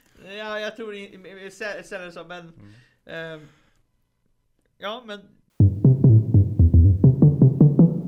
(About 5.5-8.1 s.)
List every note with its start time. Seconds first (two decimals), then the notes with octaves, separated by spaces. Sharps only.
5.60 G2
5.85 C3
6.04 C3
6.10 A2
6.34 G2
6.59 E2
6.74 E2
6.85 G2
7.04 C3
7.22 D3
7.42 C3
7.61 D3
7.79 E3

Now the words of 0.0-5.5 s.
Ja, jag tror inte, sällan så, men... Mm. Eh, ja, men